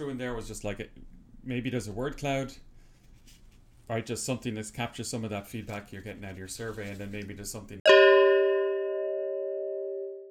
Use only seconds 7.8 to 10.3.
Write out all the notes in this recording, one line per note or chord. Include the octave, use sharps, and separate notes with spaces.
G4 C#5 D#5